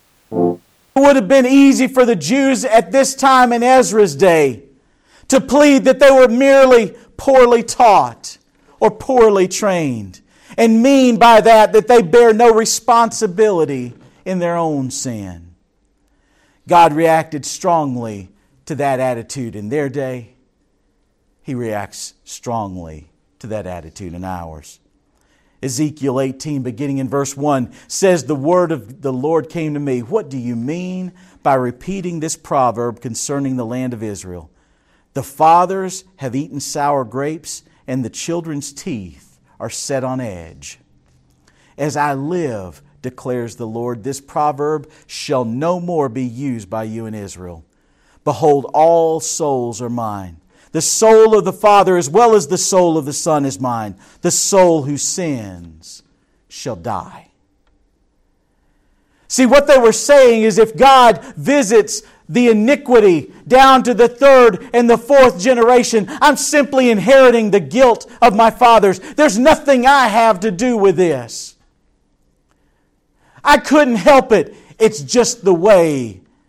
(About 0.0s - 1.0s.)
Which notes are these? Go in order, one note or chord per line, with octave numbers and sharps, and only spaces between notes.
A2 F3 A3 C4 F4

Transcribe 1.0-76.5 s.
would have been easy for the Jews at this time in Ezra's day to plead that they were merely poorly taught or poorly trained, and mean by that that they bear no responsibility in their own sin. God reacted strongly to that attitude in their day. He reacts strongly to that attitude in ours. Ezekiel 18, beginning in verse 1, says, The word of the Lord came to me. What do you mean by repeating this proverb concerning the land of Israel? The fathers have eaten sour grapes, and the children's teeth are set on edge. As I live, declares the Lord, this proverb shall no more be used by you in Israel. Behold, all souls are mine. The soul of the Father as well as the soul of the Son is mine. The soul who sins shall die. See, what they were saying is if God visits the iniquity down to the third and the fourth generation, I'm simply inheriting the guilt of my fathers. There's nothing I have to do with this. I couldn't help it. It's just the way